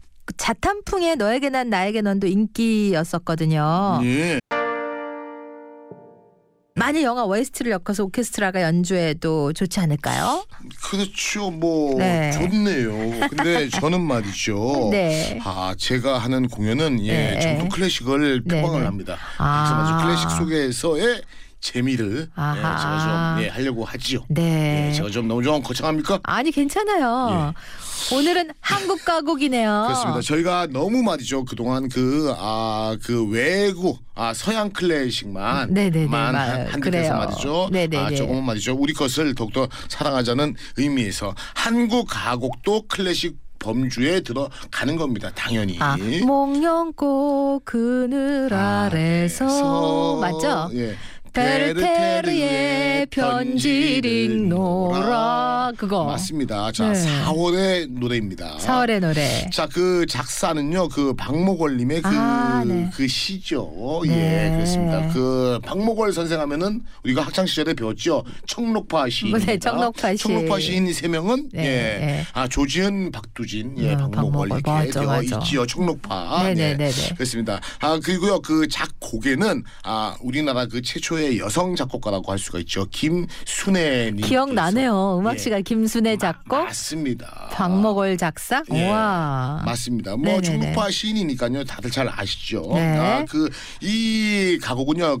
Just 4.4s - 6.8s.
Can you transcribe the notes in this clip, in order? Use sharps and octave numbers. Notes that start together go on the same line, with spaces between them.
A#3 D4 D5